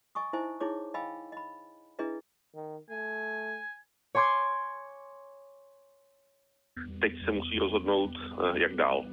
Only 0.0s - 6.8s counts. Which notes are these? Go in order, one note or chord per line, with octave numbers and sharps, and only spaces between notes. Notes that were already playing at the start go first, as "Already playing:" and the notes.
D#5 G#5 C#6 D#6
D#4 E4 C5 D#5 E5 G#5
D#4 E4 G#4 C#5 D6
D#5 F5 G5 G#5 B5 E6
D#5 B5
D4 E4 G#4 B4 D#5 E5
D#3
A3 G#5
C#5 G#5 C6 D6 G#6 C7